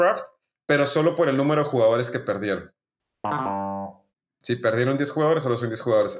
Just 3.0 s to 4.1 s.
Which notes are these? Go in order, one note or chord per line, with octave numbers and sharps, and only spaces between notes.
G#2
D3
C3
G2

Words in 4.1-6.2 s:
Si perdieron 10 jugadores, solo son 10 jugadores.